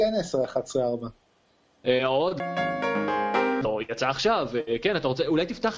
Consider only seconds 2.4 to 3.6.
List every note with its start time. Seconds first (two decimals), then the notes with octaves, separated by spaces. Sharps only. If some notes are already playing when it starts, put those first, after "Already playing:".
Already playing: F3 C#5 F5
2.57 G#1 C#5 F5
2.82 A#4 C#5
2.95 G#2
3.08 G#4 C5
3.34 C4 G4 A#4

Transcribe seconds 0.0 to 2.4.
אין 11-4. עוד